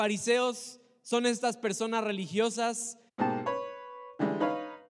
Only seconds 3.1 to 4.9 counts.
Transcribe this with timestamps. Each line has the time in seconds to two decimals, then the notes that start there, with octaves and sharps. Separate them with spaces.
3.18 G#2 B2 G#3 A#3 G4 A5
3.46 B4 C#5
4.19 D3 E3 G3 G#3 D4
4.40 D#4 B4 C#5 F5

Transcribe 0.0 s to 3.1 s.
fariseos son estas personas religiosas